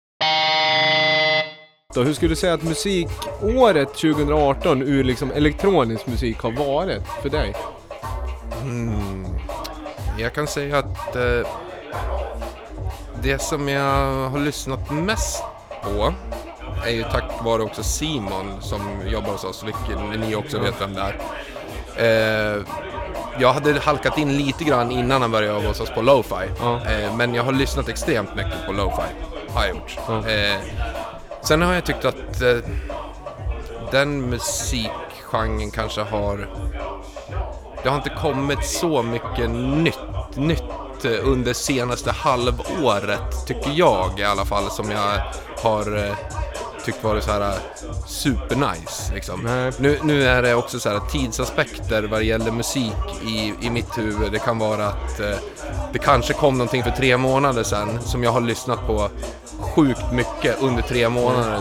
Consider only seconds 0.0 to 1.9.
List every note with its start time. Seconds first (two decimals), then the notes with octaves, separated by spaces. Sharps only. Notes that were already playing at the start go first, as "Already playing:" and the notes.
0.21 D#5 G5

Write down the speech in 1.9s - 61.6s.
då? Hur skulle du säga att musikåret 2018 ur liksom elektronisk musik har varit för dig? Mm. Jag kan säga att eh, det som jag har lyssnat mest på är ju tack vare också Simon som jobbar hos oss, vilket ni också vet vem det är. Eh, jag hade halkat in lite grann innan han började jobba hos oss på lo-fi. Eh, men jag har lyssnat extremt mycket på lo-fi. Har jag gjort. Eh, sen har jag tyckt att eh, den musikgenren kanske har det har inte kommit så mycket nytt, nytt eh, under senaste halvåret, tycker jag i alla fall, som jag har eh, tyckt varit så här eh, supernice. Liksom. Nu, nu är det också så här tidsaspekter vad det gäller musik i, i mitt huvud. Det kan vara att eh, det kanske kom någonting för tre månader sedan som jag har lyssnat på sjukt mycket under tre månader.